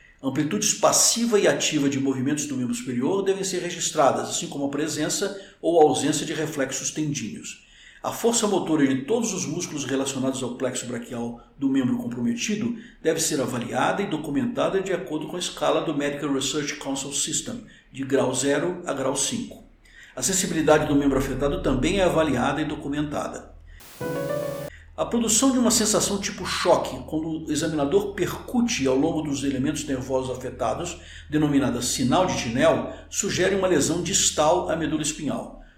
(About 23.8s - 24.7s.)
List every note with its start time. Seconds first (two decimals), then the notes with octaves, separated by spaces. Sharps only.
24.01 D2 C#3 E3 B4
24.15 C#5
24.29 D5
24.43 C#5